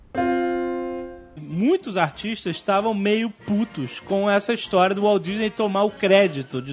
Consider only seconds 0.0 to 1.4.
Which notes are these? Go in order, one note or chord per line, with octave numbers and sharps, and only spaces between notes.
C4 F4